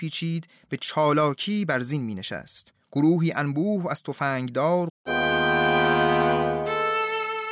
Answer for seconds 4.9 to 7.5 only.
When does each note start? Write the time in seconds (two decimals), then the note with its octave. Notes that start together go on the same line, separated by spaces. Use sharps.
5.08 D#2 G#3 B3 F4 G5
6.67 A4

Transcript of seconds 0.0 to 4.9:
پیچید به چالاکی بر زین می نشست. گروهی انبوه از تفنگدار،